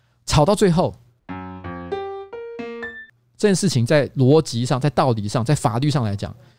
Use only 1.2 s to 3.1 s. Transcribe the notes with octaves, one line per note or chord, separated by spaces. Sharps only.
F#2
F2
G4
A#4
A#3
A6